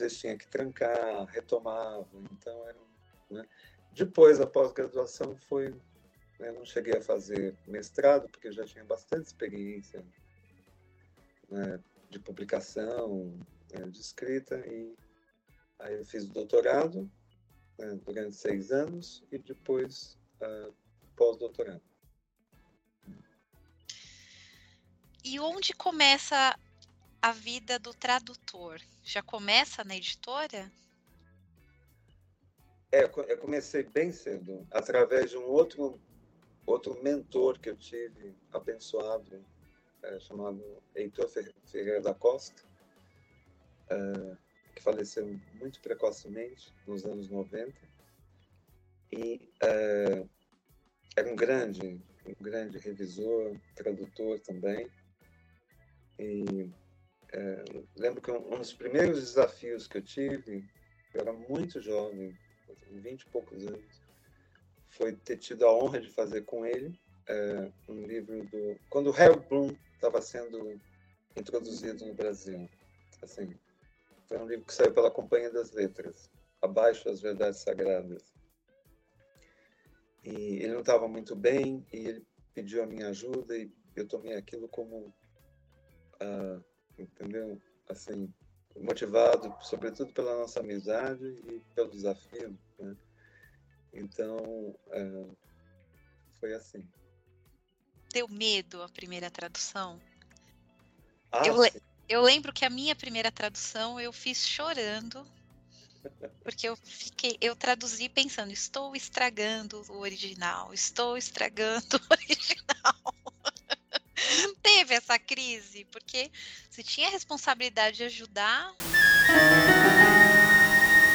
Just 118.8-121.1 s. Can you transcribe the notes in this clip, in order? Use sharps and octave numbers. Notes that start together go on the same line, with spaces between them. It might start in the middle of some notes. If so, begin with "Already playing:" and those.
Already playing: E3
A6
G#6
E4 A#6
D#3 D#4 A6
E3 E4
F#3 F#4 A#6
G3 G4
G#3 G#4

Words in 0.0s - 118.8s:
vezes tinha que trancar, retomava, então era, né? Depois, a pós-graduação foi, né, não cheguei a fazer mestrado, porque já tinha bastante experiência né, de publicação, né, de escrita, e aí eu fiz doutorado né, durante seis anos, e depois uh, pós-doutorado. E onde começa a vida do tradutor? Já começa na editora? É, eu comecei bem cedo, através de um outro, outro mentor que eu tive, abençoado, é, chamado Heitor Ferreira da Costa, é, que faleceu muito precocemente, nos anos 90. E é, era um grande, um grande revisor, tradutor também. E é, lembro que um, um, dos primeiros desafios que eu tive, eu era muito jovem, vinte e poucos anos, foi ter tido a honra de fazer com ele é, um livro do. Quando o Harold Bloom estava sendo introduzido no Brasil. Assim, foi um livro que saiu pela Companhia das Letras, Abaixo das Verdades Sagradas. E ele não estava muito bem, e ele pediu a minha ajuda, e eu tomei aquilo como uh, entendeu? Assim, motivado sobretudo pela nossa amizade e pelo desafio, né? Então, uh, foi assim. Deu medo a primeira tradução? Ah, eu, eu lembro que a minha primeira tradução eu fiz chorando porque eu fiquei, eu traduzi pensando, estou estragando o original, estou estragando o original teve essa crise, porque você tinha a responsabilidade de ajudar